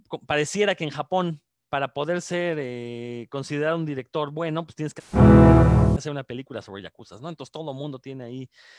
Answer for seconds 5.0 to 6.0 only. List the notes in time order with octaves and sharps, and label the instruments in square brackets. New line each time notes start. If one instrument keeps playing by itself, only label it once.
[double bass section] C#2 G#2 B2 E3